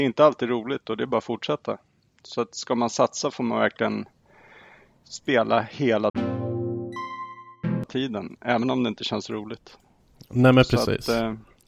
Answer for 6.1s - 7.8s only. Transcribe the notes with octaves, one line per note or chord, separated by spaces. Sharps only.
G2 A#2 G3 A#3 C4 F4
C6 B6
B2 E3 F3 G#3